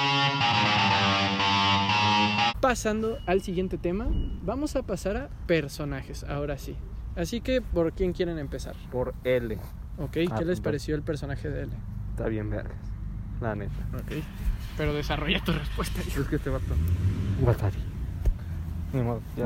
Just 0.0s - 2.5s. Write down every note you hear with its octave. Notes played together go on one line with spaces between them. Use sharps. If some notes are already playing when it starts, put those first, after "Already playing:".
Already playing: C#3
A#2
G#2
G#2
G2
G2
G2
G#2
A#2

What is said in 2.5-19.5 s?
Pasando al siguiente tema, vamos a pasar a personajes, ahora sí. Así que, ¿por quién quieren empezar? Por L. ¿Ok? Ah, ¿Qué les va. pareció el personaje de él? Está bien vergas. La neta. Ok. Pero desarrolla tu respuesta. hijo. Es que este vato. Watari. Ni modo, ya.